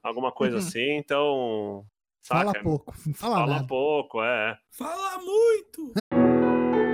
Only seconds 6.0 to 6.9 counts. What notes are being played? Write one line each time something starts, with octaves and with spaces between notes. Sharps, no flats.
E2 B2 C#5
B4
A4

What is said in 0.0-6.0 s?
alguma coisa Uhum. assim. Então. Fala Saca? pouco. Fala, Fala pouco, é. Fala muito!